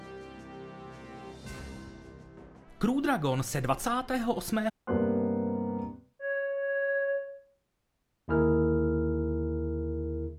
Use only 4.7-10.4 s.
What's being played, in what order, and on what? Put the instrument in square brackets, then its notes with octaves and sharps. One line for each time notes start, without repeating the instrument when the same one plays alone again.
[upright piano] G2 C3 A#3 B3 C6 F#6
[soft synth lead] C#5
[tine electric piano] D#2 D3 E4 G#4 A#4 F6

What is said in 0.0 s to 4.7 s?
Crew Dragon se 28.